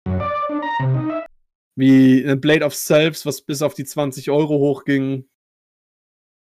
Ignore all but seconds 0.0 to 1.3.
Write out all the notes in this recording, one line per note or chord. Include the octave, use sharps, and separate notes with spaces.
F#2
D5
D4
A#5
C3
D#4
E5